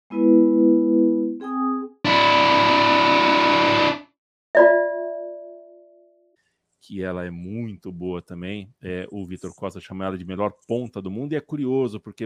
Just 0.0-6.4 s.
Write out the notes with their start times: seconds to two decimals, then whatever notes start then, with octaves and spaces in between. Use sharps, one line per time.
0.10 G#3 B3 E4 B4
1.40 C4 G#4 G5 G#5 D#6
2.05 D4 E4
4.55 F4 D5 E5